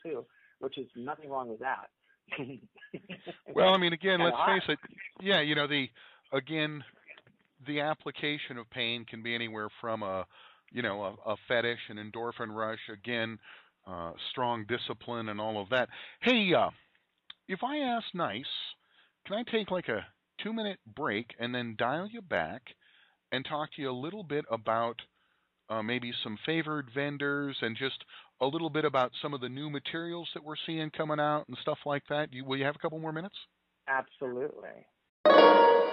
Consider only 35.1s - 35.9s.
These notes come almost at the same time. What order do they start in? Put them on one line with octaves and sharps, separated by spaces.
D#5 C#5 B4 A#4